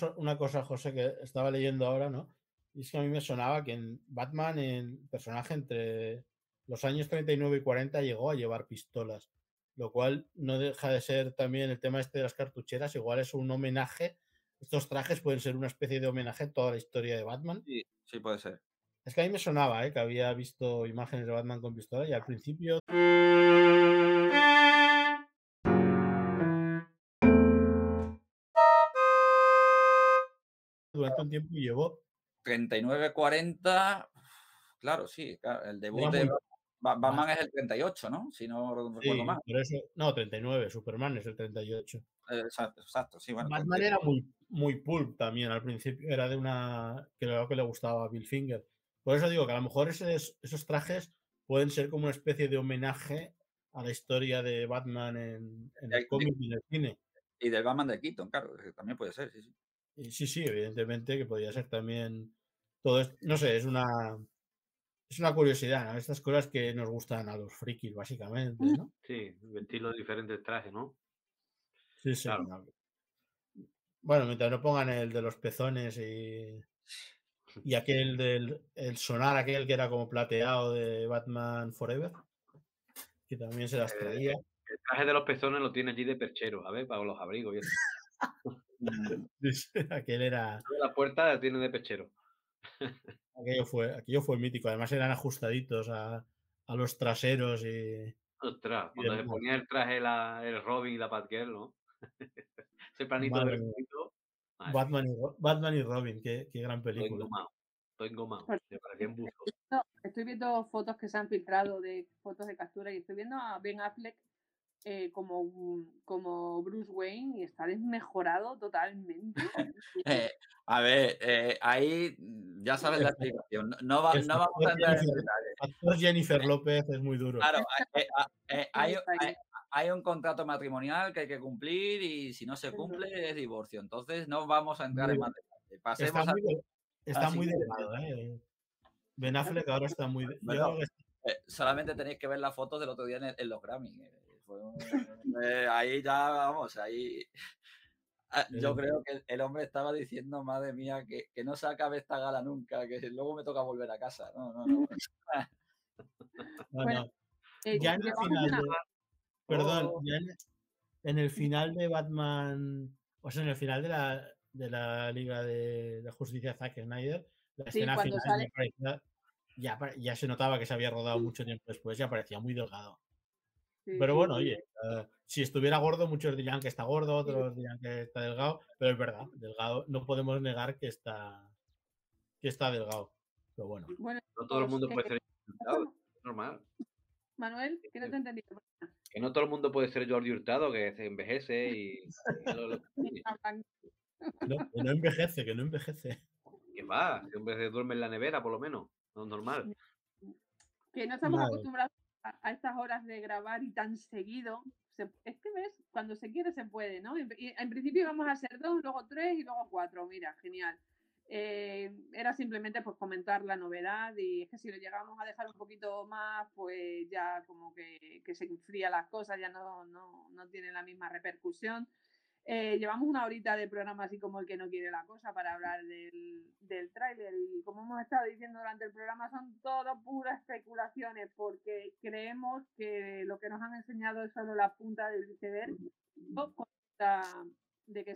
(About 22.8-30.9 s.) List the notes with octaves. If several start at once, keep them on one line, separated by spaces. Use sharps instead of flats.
F3
D4
G2 A#2 C#3 F#3
E3
E2 A3 C4 D7
D#5 E5 A#5
C5 D#6